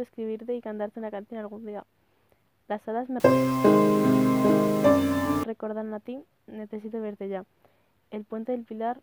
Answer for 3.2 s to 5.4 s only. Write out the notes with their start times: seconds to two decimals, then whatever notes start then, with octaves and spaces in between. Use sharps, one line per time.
3.24 C3 C5
3.64 D#3 G#3
4.05 C3
4.44 D#3 G#3
4.84 F#2 D5
5.25 D3